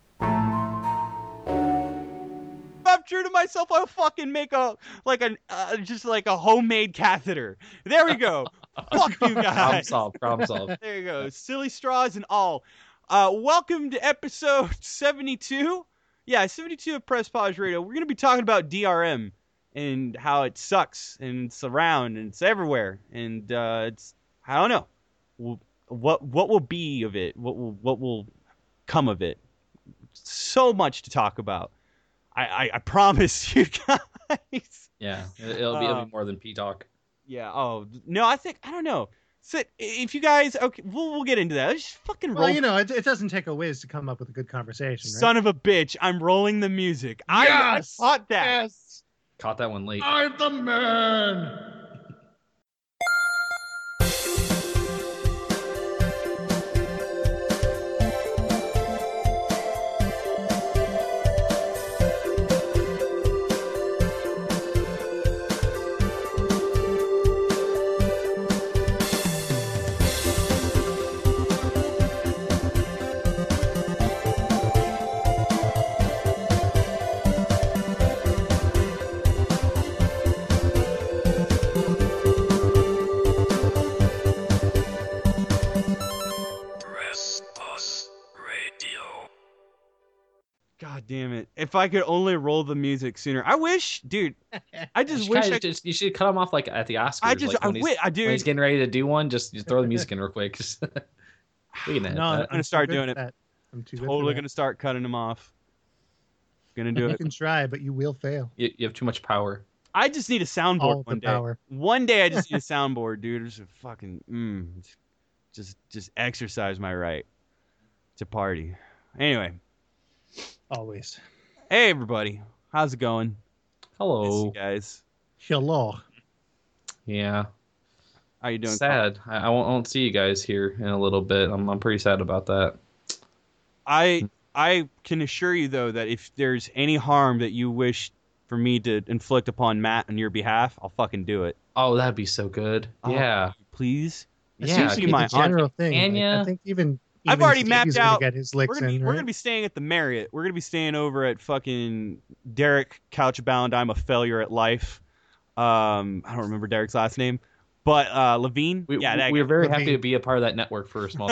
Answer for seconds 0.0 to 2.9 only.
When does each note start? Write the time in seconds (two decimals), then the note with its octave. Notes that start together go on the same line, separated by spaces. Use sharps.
0.20 A#1 A2 A3 A#5
0.52 C6
0.84 A#5
1.47 D#2 D3 F#3 F#5